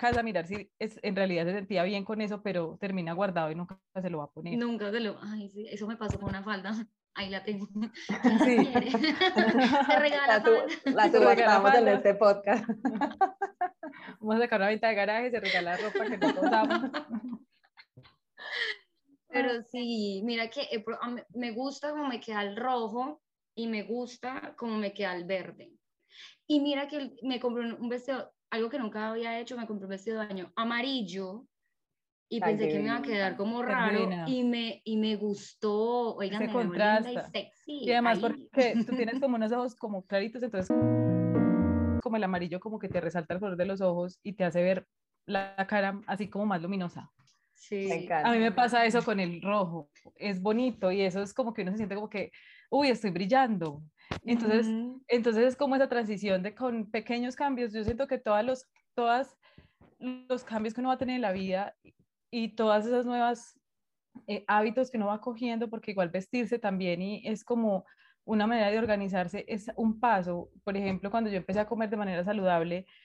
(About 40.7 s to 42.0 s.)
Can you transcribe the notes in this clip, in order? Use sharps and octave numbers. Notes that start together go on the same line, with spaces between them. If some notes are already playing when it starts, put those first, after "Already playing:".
Already playing: A#3 B3 D#4
A#2
F3
F#3 A#3 D4
F2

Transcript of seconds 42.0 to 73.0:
como el amarillo como que te resalta el color de los ojos y te hace ver la cara así como más luminosa. Sí. A mí me pasa eso con el rojo. Es bonito y eso es como que uno se siente como que, uy, estoy brillando. Entonces, entonces es como esa transición de con pequeños cambios. Yo siento que todas los, todas los cambios que uno va a tener en la vida y todas esas nuevas eh, hábitos que uno va cogiendo, porque igual vestirse también y es como una manera de organizarse, es un paso. Por ejemplo, cuando yo empecé a comer de manera saludable,